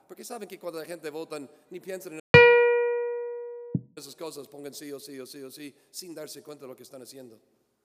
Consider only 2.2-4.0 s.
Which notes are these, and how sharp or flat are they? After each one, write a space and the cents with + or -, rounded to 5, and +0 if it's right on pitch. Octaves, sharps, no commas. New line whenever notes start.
A#4 +45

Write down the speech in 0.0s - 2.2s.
Porque saben que cuando la gente vota ni piensan en